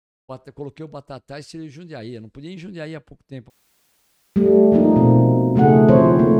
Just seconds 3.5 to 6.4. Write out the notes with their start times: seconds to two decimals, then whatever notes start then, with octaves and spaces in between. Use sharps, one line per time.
4.36 G3 A3
4.72 F3 A3 A#3 D#4
4.96 B2 C4
5.55 C#3 F3 A3 D#4 G#4 F#5
5.88 D#3 F3 C4 E4 C5 C#5
6.19 A3 A#3